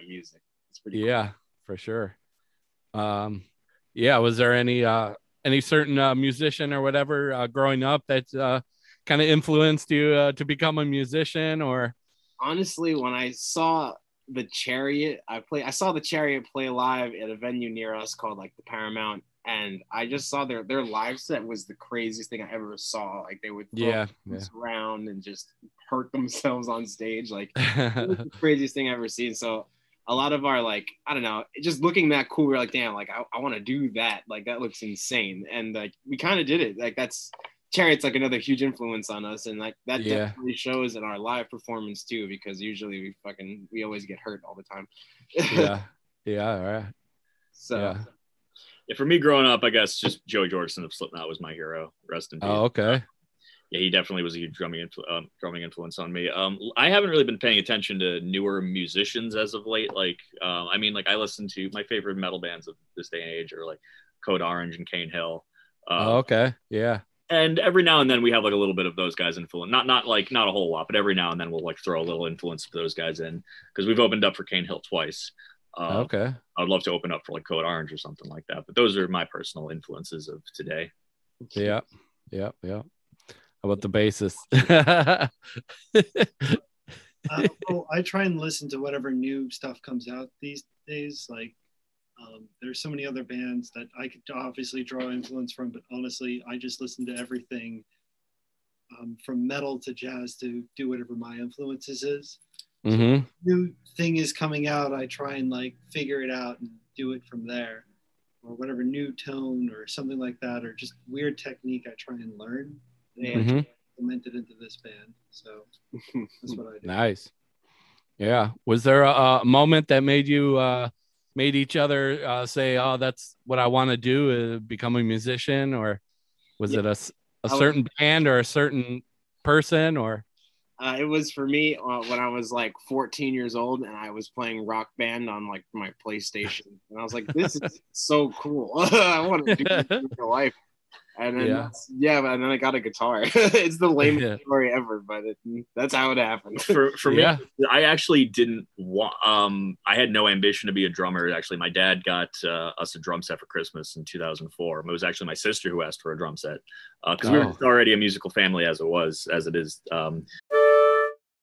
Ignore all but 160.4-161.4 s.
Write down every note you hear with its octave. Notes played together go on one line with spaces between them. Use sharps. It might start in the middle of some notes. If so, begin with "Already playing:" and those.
A4 D5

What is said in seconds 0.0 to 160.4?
of music. It's pretty. cool. Yeah, for sure. Um yeah, was there any uh any certain uh, musician or whatever uh, growing up that uh kind of influenced you uh, to become a musician or honestly, when I saw the Chariot, I play. I saw the Chariot play live at a venue near us called like the Paramount, and I just saw their their live set was the craziest thing I ever saw. Like they would throw yeah. things around and just hurt themselves on stage. Like it was the craziest thing I've ever seen. So a lot of our like I don't know, just looking that cool, we are like, damn, like I, I want to do that. Like that looks insane, and like we kind of did it. Like that's Chariot's like another huge influence on us, and like that Yeah. definitely shows in our live performance too. Because usually we fucking we always get hurt all the time. yeah. Yeah, all right. so Yeah. Yeah, for me growing up, I guess just Joey Jordison of Slipknot was my hero. Rest in oh, peace. Oh, okay. Yeah, he definitely was a huge drumming influ- um, drumming influence on me. Um, I haven't really been paying attention to newer musicians as of late. Like, um, I mean, like I listen to my favorite metal bands of this day and age are like Code Orange and Cane Hill. Um, Oh, okay. Yeah. And every now and then we have like a little bit of those guys influence. Not not like not a whole lot, but every now and then we'll like throw a little influence of those guys in because we've opened up for Cane Hill twice. Um, Okay. I would love to open up for like Code Orange or something like that. But those are my personal influences of today. Yeah. Yeah. Yeah. How about the bassist? uh, well, I try and listen to whatever new stuff comes out these days. Like, um, there's so many other bands that I could obviously draw influence from, but honestly, I just listen to everything um, from metal to jazz to do whatever my influences is. hmm New thing is coming out, I try and like figure it out and do it from there, or whatever new tone or something like that, or just weird technique I try and learn and hmm implement it into this band. So that's what I do. Nice. Yeah. Was there a, a moment that made you uh made each other uh say, "Oh, that's what I want to do, uh, become a musician," or was Yeah. it a, was- certain band or a certain person or? Uh, it was for me uh, when I was like 14 years old and I was playing Rock Band on like my PlayStation, and I was like, "This is so cool! I want to do this in real life." And then Yeah. yeah, yeah, and then I got a guitar. it's the lamest Yeah. story ever, but it, that's how it happened. for for Yeah. me i actually didn't want um i had no ambition to be a drummer actually my dad got uh, us a drum set for christmas in 2004 it was actually my sister who asked for a drum set because we Oh. were already a musical family as it was as it is um